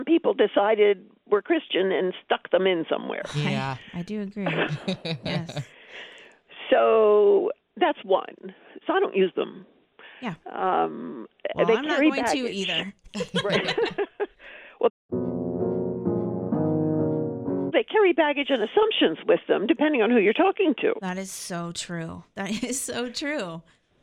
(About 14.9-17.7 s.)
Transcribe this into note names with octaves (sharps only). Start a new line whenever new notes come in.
F2 B2 F#3 B3 F#4
B2 F#3 A#3 F4
F#2 A#2 F3 G#3
G#2 D#3 F3 B3 F4 G#4
B2 A#3 C#4
C#2 C#3 F#3